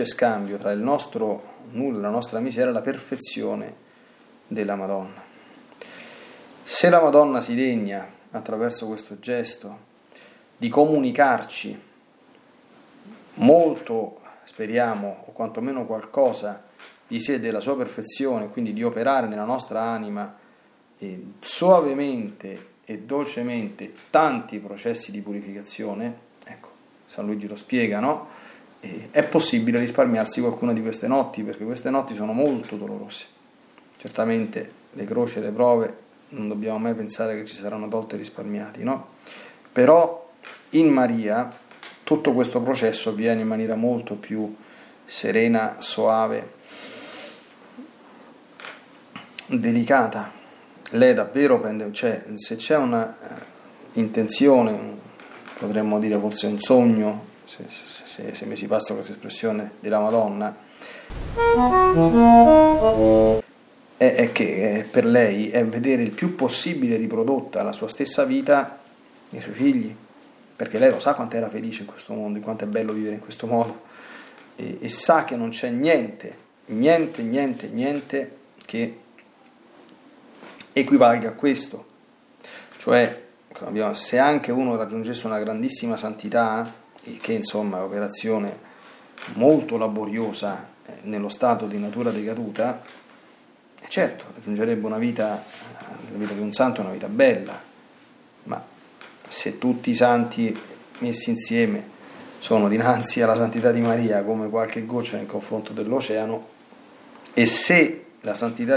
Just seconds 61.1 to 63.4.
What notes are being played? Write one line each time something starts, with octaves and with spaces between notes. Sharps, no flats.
A#4
B3
F#4
E3
A#3
D#4
A3
A2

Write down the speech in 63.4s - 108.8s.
è, è che eh, per lei è vedere il più possibile riprodotta la sua stessa vita nei suoi figli, perché lei lo sa quanto era felice in questo mondo, quanto è bello vivere in questo modo, e, e sa che non c'è niente, niente, niente, niente che equivalga a questo. Cioè, se anche uno raggiungesse una grandissima santità, il che insomma è un'operazione molto laboriosa eh, nello stato di natura decaduta, certo, raggiungerebbe una vita, la vita di un santo è una vita bella, ma se tutti i santi messi insieme sono dinanzi alla santità di Maria come qualche goccia nel confronto dell'oceano, e se la santità